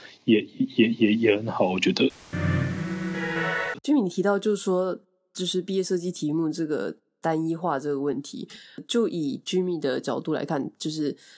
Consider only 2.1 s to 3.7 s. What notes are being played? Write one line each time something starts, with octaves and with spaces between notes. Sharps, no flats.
F#2 C3 D#3 F3 D4
E3 F#3
E3 A#4 B4 G#5
A4 B4 C#5 E5 F#5 A#5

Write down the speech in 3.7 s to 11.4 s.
Jimmy，你提到就是说，就是毕业设计题目这个单一化这个问题，就以 Jimmy 的角度来看，就是